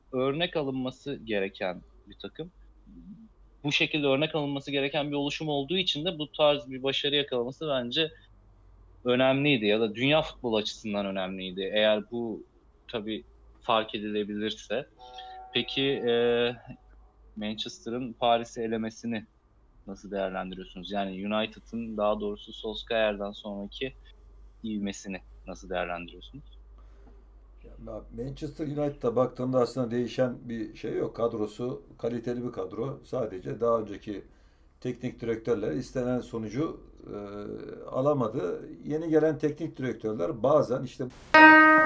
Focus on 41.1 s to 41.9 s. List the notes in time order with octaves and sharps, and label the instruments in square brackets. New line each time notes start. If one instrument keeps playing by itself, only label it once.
[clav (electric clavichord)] D#4